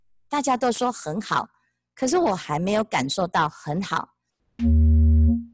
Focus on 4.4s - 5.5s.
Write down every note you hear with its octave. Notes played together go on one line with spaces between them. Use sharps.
D#2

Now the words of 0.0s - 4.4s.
大家都说很好，可是我还没有感受到很好。